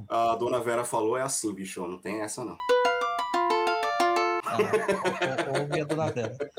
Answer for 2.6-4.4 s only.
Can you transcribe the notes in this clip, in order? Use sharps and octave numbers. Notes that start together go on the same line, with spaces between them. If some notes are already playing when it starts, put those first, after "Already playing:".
Already playing: B5
B4
F5
D6
B5
F4
A4
F5
D5
F4
A4